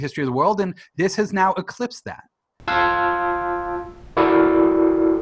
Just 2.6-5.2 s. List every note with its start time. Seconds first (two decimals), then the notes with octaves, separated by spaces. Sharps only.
2.68 F4 F5 A5 E6 F#6 G#6
4.17 E4 F#4 A4 A#4 D5 E6